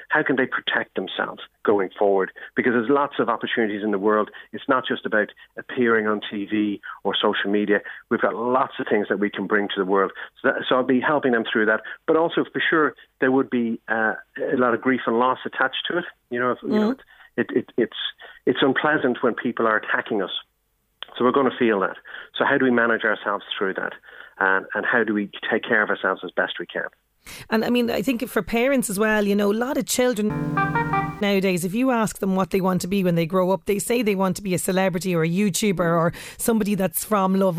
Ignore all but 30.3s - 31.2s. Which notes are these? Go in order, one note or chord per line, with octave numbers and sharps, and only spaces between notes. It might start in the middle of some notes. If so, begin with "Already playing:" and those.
Already playing: E2 D3
G4
A#4
G4